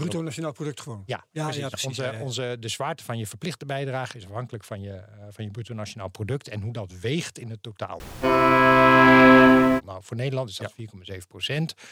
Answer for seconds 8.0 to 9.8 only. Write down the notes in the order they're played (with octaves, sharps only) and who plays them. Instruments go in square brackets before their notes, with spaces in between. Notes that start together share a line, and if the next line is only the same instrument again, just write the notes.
[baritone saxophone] C3 [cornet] E4